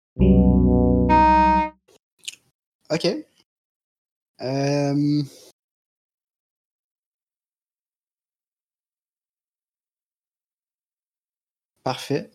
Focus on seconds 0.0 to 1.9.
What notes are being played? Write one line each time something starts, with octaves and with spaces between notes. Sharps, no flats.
C2 F#2 B2 F#3 G3
D#4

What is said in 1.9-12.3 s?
OK. Euh... Parfait.